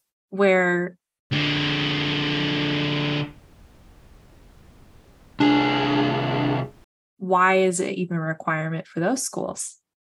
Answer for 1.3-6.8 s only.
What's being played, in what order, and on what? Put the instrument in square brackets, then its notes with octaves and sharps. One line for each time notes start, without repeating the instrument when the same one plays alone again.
[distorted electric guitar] D3 G#3
[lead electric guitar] C2 G#4 [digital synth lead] D4